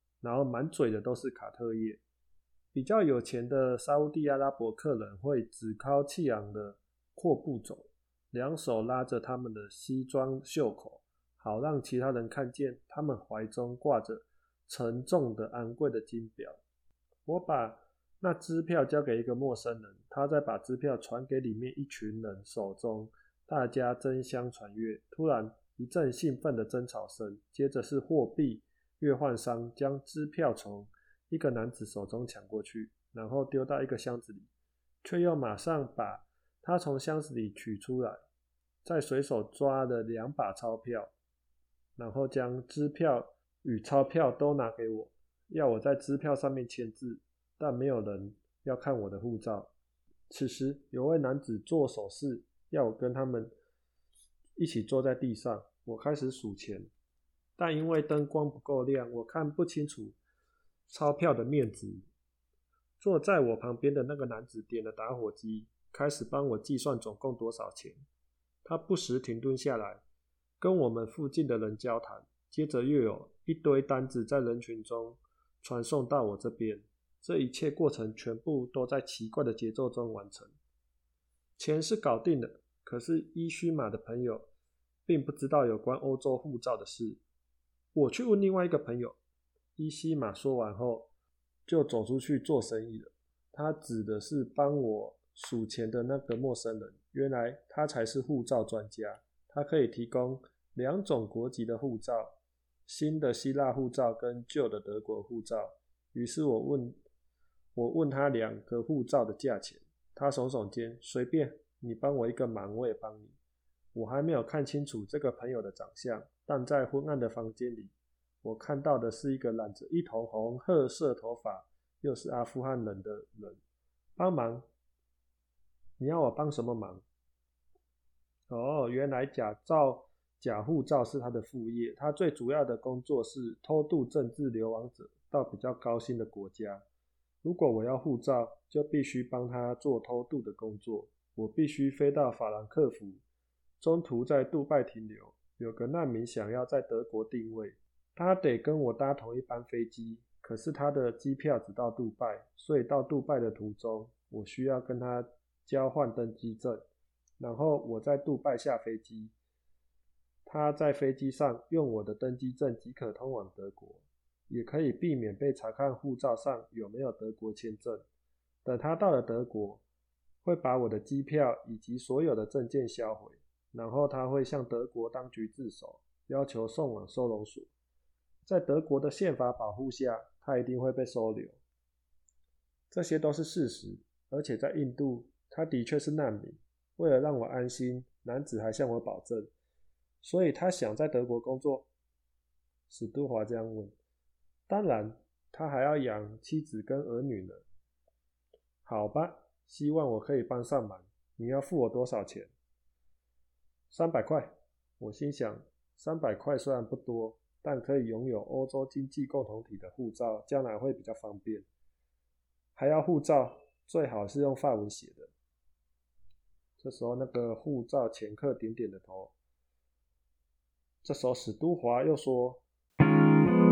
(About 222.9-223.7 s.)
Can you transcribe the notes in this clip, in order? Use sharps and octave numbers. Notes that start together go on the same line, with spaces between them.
D#3 G#3 C#4 F4 A#4
F3 G#3 B3